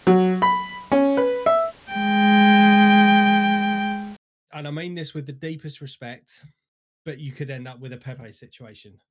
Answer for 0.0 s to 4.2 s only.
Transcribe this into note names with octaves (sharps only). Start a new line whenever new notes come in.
F#3
B5
C#4
B4
E5
G#3 G5